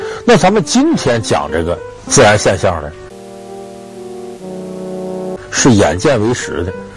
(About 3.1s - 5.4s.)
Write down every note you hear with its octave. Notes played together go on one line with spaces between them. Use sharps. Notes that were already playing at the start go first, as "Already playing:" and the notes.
Already playing: A#2 G3 A#3
G4
F#4
G2 D#3 F#3 A3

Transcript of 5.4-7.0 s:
是眼见为实的。